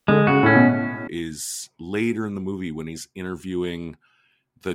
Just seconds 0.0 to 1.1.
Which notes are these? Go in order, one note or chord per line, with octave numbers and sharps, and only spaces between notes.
D3 G#3
C#3 F#4
A2 C#4
B2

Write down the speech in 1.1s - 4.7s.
is later in the movie when he's interviewing the